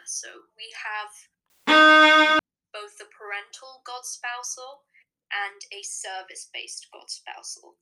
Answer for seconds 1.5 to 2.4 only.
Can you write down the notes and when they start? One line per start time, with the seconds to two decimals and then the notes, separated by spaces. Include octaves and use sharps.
1.67 D#4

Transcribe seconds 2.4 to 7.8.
both the parental god spousal and a service based god spousal.